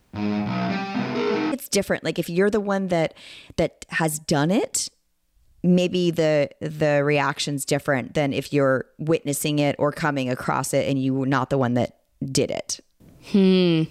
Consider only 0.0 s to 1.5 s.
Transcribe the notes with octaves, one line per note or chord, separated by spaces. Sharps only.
G#2
B1
G3
C3 B3
G#4 A#4
A3 D#4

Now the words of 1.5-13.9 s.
it's different. Like if you're the one that that has done it, maybe the the reaction's different than if you're witnessing it or coming across it and you were not the one that did it. Hmm.